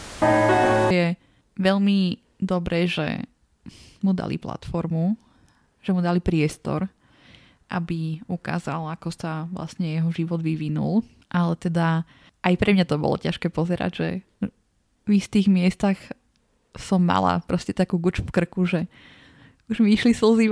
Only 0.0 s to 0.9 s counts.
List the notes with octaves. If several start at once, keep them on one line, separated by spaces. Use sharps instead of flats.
A2 D#4
F#4
A2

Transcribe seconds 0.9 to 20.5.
je veľmi dobré, že mu dali platformu, že mu dali priestor, aby ukázal, ako sa vlastne jeho život vyvinul. Ale teda aj pre mňa to bolo ťažké pozerať, že v istých miestach som mala proste takú guč v krku, že už mi išli slzy